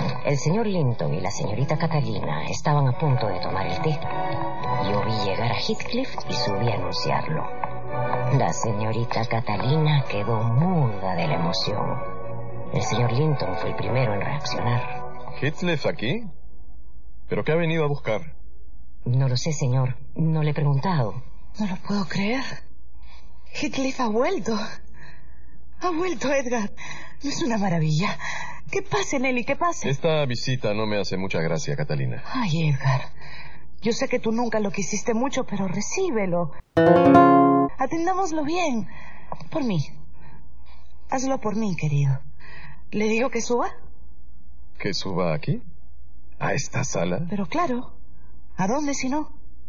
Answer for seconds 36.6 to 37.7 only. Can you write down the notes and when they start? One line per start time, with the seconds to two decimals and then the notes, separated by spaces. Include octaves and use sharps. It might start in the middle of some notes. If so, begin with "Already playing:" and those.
36.77 E3
36.86 F3
36.96 C#4
37.05 C#3
37.14 F4